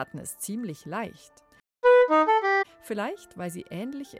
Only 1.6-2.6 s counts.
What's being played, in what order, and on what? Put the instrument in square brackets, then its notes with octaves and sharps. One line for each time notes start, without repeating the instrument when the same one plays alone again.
[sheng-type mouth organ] B4
D#4
A4
G4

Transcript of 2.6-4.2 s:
Vielleicht, weil sie ähnlich